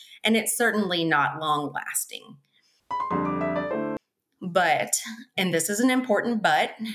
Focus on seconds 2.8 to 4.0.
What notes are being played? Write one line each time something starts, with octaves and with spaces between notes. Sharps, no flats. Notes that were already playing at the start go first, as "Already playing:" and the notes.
B5
C6
F2 D3 G3 C6
D6
E5
D5
D3 A3 E4 C5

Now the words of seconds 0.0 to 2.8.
And it's certainly not long lasting.